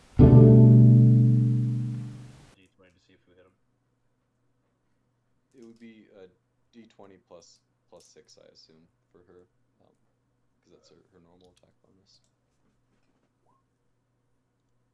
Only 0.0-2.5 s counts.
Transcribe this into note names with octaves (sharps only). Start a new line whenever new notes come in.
B2 D3 G3 A3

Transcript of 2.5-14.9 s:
d20 to see if we hit him? it would be a d20 plus plus six, I assume, for her, because that's her, her normal attack bonus.